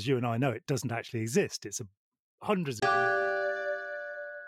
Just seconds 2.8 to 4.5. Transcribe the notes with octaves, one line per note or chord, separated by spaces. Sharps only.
G4 D5 F5 D6 F#6 G#6